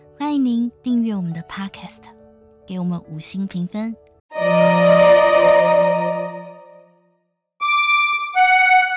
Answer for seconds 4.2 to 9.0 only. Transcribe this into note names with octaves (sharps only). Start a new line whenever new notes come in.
F3 D5 D#5 A#5
D6
F#5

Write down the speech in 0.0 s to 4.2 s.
欢迎您订阅我们的 Podcast，给我们五星评分